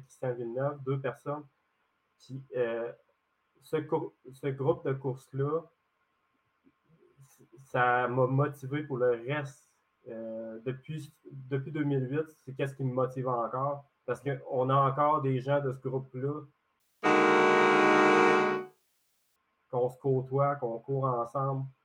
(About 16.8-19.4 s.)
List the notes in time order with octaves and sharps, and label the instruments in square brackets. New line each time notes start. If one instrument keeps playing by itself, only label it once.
[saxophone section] D3 D#3 G#3 A#3 D#4 F#4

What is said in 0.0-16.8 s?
Christian Villeneuve, deux personnes. Puis ce, ce, groupe de course-là, ça m'a motivé pour le reste. depuis, depuis 2008, c'est qu'est-ce qui me motive encore? Parce qu'on a encore des gens de ce groupe-là